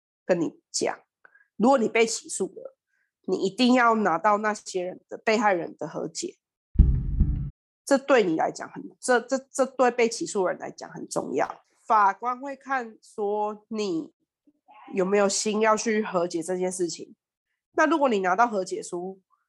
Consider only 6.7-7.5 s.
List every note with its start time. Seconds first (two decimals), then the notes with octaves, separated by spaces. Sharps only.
6.79 C3
7.20 D3